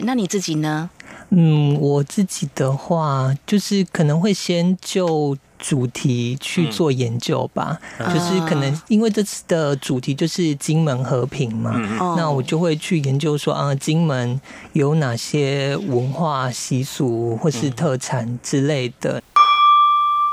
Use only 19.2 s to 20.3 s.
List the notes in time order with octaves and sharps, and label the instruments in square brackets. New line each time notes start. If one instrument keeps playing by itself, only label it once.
[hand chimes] D6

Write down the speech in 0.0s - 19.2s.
那你自己呢？嗯，我自己的话，就是可能会先就主题去做研究吧。就是可能因为这次的主题就是金门和平嘛，那我就会去研究说啊，金门有哪些文化习俗或是特产之类的。